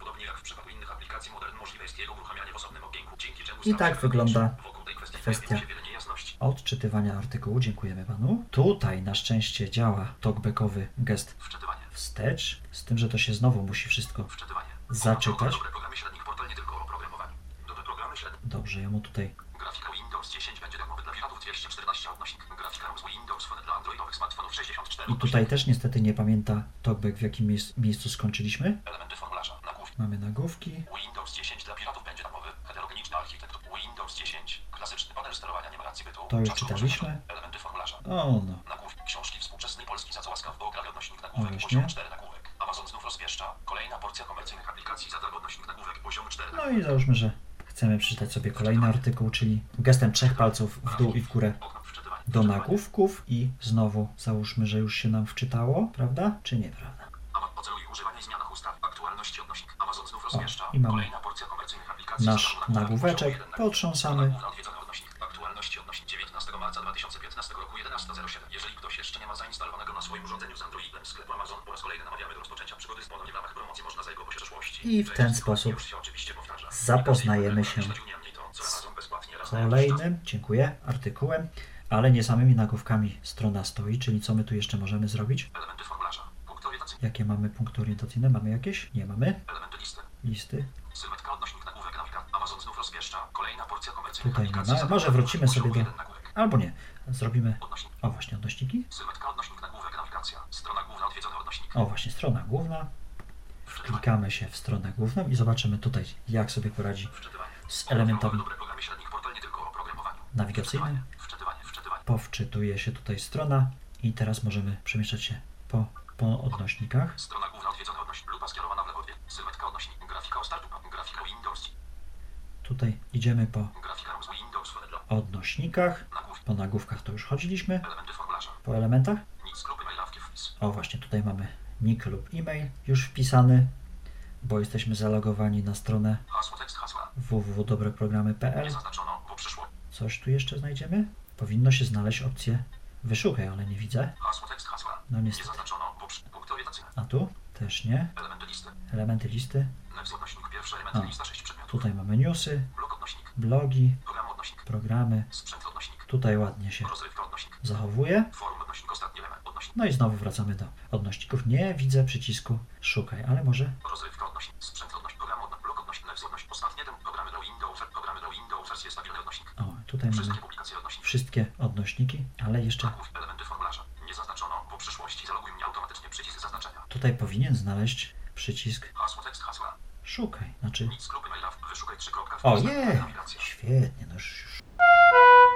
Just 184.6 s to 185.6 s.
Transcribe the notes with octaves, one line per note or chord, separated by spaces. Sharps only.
F5
B4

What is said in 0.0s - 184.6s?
Podobnie jak w przypadku innych aplikacji modern możliwe jest jego uruchamianie w osobnym okienku, dzięki czemu I tak wygląda kwestia odczytywania artykułu. Dziękujemy panu. Tutaj na szczęście działa talkbackowy gest wstecz, z tym, że to się znowu musi wszystko. Zaczytać. Dobrze, ja mu tutaj Grafika Windows 10 będzie darmowy dla piratów 214 odnośnik. Grafika Windows Phone dla androidowych smartfonów 64 I tutaj też niestety nie pamięta talkback w jakim miejsc, miejscu skończyliśmy. Elementy formularza. Nagłówki. Mamy nagłówki. To już czytaliśmy. Elementy formularza. O no. Nagłówek książki współczesnej Polski za łaskaw geografia odnośnik nagłówek poziom 4 nagłówek. Amazon znów rozpieszcza. Kolejna porcja komercyjnych aplikacji za odnośnik nagłówek poziom 4. No i załóżmy, że chcemy przeczytać sobie kolejny artykuł, czyli gestem trzech palców w dół i w górę do nagłówków i znowu załóżmy, że już się nam wczytało, prawda? Czy nieprawda? Oceluj Amazon znów rozmieszcza. I mamy nasz nagłóweczek, potrząsamy. 2015 roku 11.07. Jeżeli ktoś jeszcze nie ma zainstalowanego na swoim urządzeniu z Androidem sklepu Amazon, po raz kolejny namawiamy do rozpoczęcia przygody z ponownie w ramach promocji można. I w ten sposób zapoznajemy się jakiś czas kolejnym, dziękuję, artykułem, ale nie samymi nagłówkami strona stoi, czyli co my tu jeszcze możemy zrobić? Elementy formularza. Punkt orientacyjny. Jakie mamy punkty orientacyjne? Mamy jakieś? Nie mamy. Elementy listy. Listy. Sylwetka, odnośnik, nagłówek. Amazon znów rozwieszcza. Kolejna porcja komercyjnych Tutaj nie ma. Może wrócimy sobie do... Albo nie. Zrobimy... Odnośnik. O właśnie, odnośniki. Sylwetka, odnośnik, nagłówek, nawigacja. Strona główna, odwiedzony odnośnik. O właśnie, strona główna. Klikamy się w stronę główną i zobaczymy tutaj, jak sobie poradzi z elementami wczytywanie. Powczytuje się tutaj strona i teraz możemy przemieszczać się po, po odnośnikach. Strona główna, odwiedzony odnośnik. Lupa skierowana w lewo. Sylwetka, odnośnik. Grafika o startup. Grafika Windows. Tutaj idziemy po Fedro. odnośnikach. Po nagłówkach to już chodziliśmy. Po elementach. O właśnie, tutaj mamy nick lub e-mail już wpisany, bo jesteśmy zalogowani na stronę www.dobreprogramy.pl. Coś tu jeszcze znajdziemy? Powinno się znaleźć opcję wyszukaj, ale nie widzę. No Nie niestety. A tu? Też nie. Elementy listy. Elementy listy. News odnośnik. Pierwszy elementy A. lista 6 przedmiotów. Tutaj mamy newsy, blogi. Programy. Tutaj ładnie się zachowuje. No i znowu wracamy do odnośników. Nie widzę przycisku szukaj, ale może o, tutaj mamy Wszystkie odnośniki, ale jeszcze tutaj powinien znaleźć przycisk szukaj. Znaczy. O nawigacja. Świetnie, no już